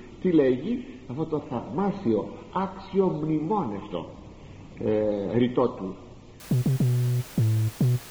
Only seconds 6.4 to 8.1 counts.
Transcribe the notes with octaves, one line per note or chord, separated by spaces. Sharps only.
B2
C3
B2
A2
B2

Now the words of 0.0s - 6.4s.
Τι λέγει; Αυτό το θαυμάσιο άξιο μνημόνευτο ε, ρητό του.